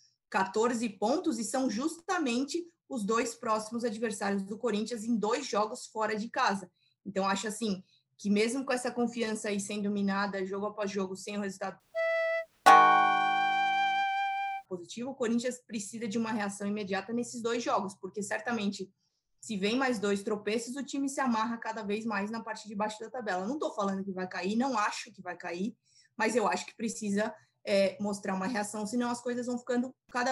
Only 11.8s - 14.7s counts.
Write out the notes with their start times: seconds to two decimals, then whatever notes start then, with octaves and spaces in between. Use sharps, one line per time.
11.95 E5
12.66 D#3 G#3 F#4 G5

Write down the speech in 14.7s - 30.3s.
positivo, o Corinthians precisa de uma reação imediata nesses dois jogos, porque certamente se vem mais dois tropeços, o time se amarra cada vez mais na parte de baixo da tabela. Não estou falando que vai cair, não acho que vai cair, mas eu acho que precisa é, mostrar uma reação, senão as coisas vão ficando cada